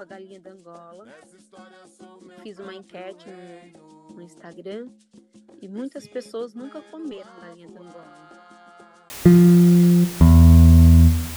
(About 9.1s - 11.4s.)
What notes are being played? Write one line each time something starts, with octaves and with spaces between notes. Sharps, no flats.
F3
E2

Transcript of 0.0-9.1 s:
a galinha da Angola, fiz uma enquete no, no Instagram e muitas pessoas nunca comeram galinha da Angola.